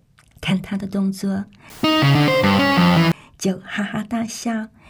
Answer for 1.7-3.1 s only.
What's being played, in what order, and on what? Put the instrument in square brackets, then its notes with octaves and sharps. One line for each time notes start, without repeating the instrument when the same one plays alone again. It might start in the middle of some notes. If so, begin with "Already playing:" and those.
[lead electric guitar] D#4
C#3
D3
C5
G2
C#4
F2
E3